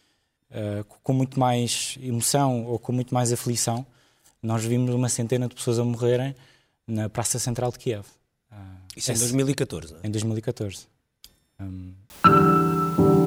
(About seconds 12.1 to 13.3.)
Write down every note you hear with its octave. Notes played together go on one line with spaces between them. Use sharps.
E2 D3 G3 E6
E2 D3 G3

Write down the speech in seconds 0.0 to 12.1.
uh, com muito mais emoção ou com muito mais aflição. Nós vimos uma centena de pessoas a morrerem na Praça Central de Kiev. Isso Esse, em 2014? Em 2014. Um,